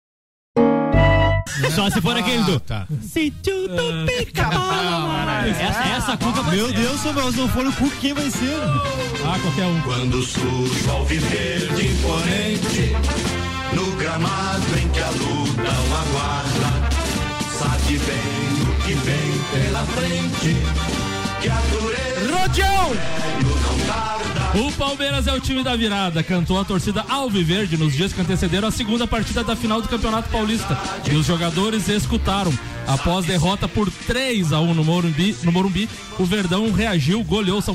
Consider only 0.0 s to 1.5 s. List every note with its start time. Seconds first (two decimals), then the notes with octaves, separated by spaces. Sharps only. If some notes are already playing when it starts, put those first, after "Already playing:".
0.56 D#3 A#3 C#4
0.93 G1 E5 B5